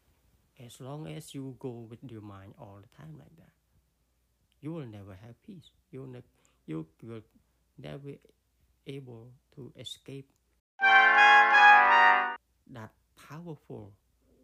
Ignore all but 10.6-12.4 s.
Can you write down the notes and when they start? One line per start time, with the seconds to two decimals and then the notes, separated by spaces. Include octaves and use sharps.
10.82 A3 C#4 F4 G5
11.17 G#5
11.53 G3 B3 D4 F#4 G#5
11.89 A#5